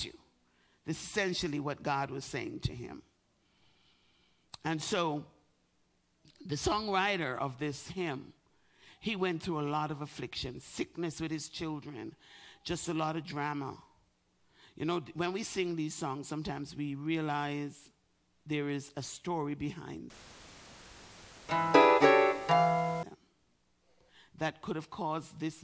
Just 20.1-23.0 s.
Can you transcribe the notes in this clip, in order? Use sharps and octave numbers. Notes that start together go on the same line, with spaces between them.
G#2 E3
D4 E4 G4 G#4 B4
D4 F#4 G4 A4 A#4 C#5
E3 F5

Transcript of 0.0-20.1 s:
you. This is essentially what God was saying to him. And so, the songwriter of this hymn, he went through a lot of affliction, sickness with his children, just a lot of drama. You know, when we sing these songs, sometimes we realize there is a story behind